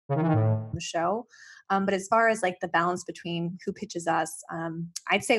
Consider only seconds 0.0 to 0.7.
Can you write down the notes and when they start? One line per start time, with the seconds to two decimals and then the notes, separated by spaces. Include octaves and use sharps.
0.09 C#3
0.15 D#3
0.21 E3
0.27 D#3
0.33 A2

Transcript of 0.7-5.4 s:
the show? Um, but as far as like the balance between who pitches us, um, I'd say